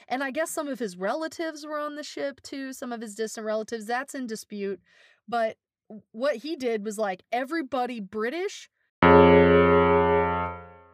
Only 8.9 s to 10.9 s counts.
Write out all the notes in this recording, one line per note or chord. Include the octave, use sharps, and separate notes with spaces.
F2 G#4 C#5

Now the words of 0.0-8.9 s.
And I guess some of his relatives were on the ship too, some of his distant relatives. That's in dispute. But what he did was like, everybody British